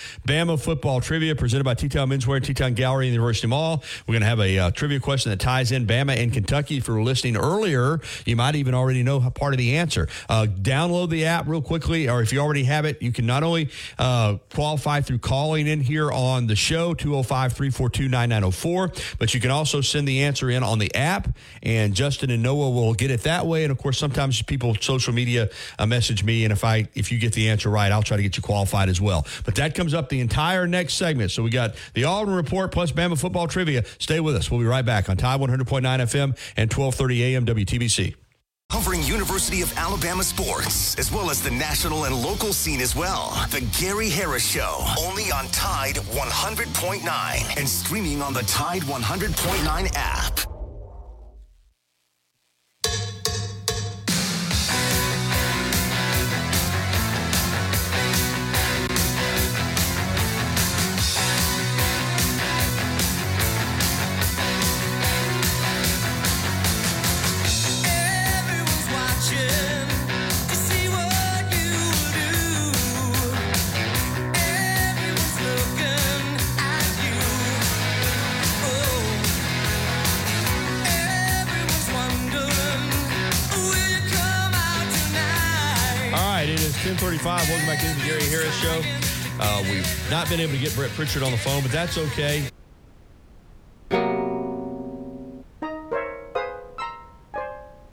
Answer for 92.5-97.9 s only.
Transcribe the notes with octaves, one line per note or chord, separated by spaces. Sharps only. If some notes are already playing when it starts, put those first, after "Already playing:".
C3 F#3 A#3 B3
D#4 D#5 A#5
A#4 C5 C#5 E5
G#4 B4 C5 F5 D#6
A#5 C6 E6
C5 D5 G#5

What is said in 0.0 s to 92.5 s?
Bama football trivia presented by T-Town Menswear and T-Town Gallery in the University Mall. We're going to have a uh, trivia question that ties in Bama and Kentucky. If you were listening earlier, you might even already know part of the answer. Uh, download the app real quickly, or if you already have it, you can not only uh, qualify through calling in here on the show, 205-342-9904, but you can also send the answer in on the app, and Justin and Noah will get it that way. And of course, sometimes people social media uh, message me, and if I if you get the answer right, I'll try to get you qualified as well. But that comes up the entire next segment. So we got the Auburn Report plus Bama football trivia. Stay with us. We'll be right back on Tide 100.9 FM and 12:30 AM WTBC. Covering University of Alabama sports, as well as the national and local scene as well. The Gary Harris Show, only on Tide 100.9 and streaming on the Tide 100.9 app. 435. Welcome back into the Gary Harris Show. Uh, we've not been able to get Brett Pritchard on the phone, but that's okay.